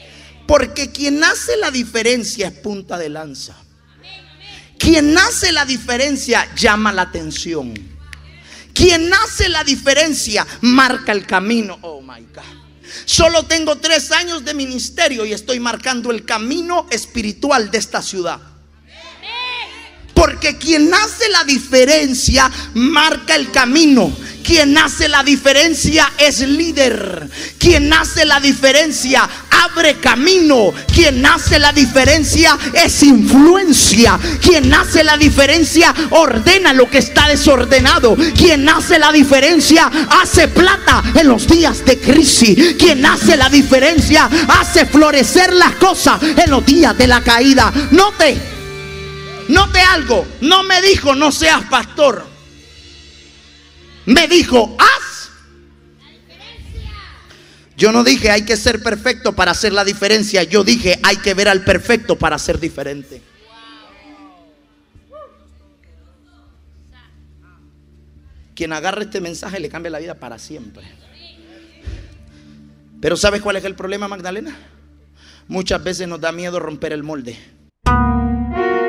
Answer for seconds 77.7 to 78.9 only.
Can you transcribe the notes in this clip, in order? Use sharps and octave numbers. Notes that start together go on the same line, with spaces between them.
C#2 G#2 A#3 B3 B4
F4 F#4 A#4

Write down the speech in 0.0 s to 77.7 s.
Porque quien hace la diferencia es punta de lanza. Quien hace la diferencia llama la atención. Quien hace la diferencia marca el camino. Oh my God. Solo tengo tres años de ministerio y estoy marcando el camino espiritual de esta ciudad. Porque quien hace la diferencia marca el camino. Quien hace la diferencia es líder. Quien hace la diferencia abre camino. Quien hace la diferencia es influencia. Quien hace la diferencia ordena lo que está desordenado. Quien hace la diferencia hace plata en los días de crisis. Quien hace la diferencia hace florecer las cosas en los días de la caída. Note, note algo. No me dijo no seas pastor me dijo, haz. Yo no dije hay que ser perfecto para hacer la diferencia. Yo dije hay que ver al perfecto para ser diferente. Quien agarre este mensaje le cambia la vida para siempre. Pero ¿sabes cuál es el problema, Magdalena? Muchas veces nos da miedo romper el molde.